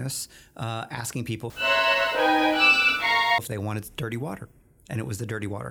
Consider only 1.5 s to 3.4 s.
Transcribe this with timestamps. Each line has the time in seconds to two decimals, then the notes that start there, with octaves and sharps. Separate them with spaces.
1.62 C#5 E5 A#5 C6 E6 F#6
2.14 D#4 B4 C5 G5 G#5
2.56 D6 E6 F#6
3.02 F5 A#5 C#6 C7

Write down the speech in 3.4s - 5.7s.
if they wanted dirty water. And it was the dirty water